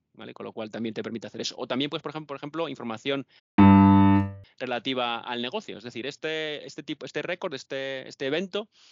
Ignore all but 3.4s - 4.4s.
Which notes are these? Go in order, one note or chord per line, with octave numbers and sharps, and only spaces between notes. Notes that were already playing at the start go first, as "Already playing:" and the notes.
G2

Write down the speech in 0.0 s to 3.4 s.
Con lo cual también te permite hacer eso. O también, pues, por ejemplo, por ejemplo, información